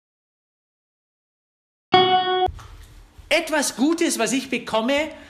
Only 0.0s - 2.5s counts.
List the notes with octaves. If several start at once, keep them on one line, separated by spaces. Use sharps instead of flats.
F#4